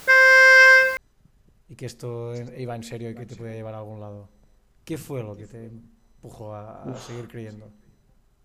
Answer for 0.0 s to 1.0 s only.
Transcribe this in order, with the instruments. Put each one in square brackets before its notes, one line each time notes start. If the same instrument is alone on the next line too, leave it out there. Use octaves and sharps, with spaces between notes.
[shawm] C5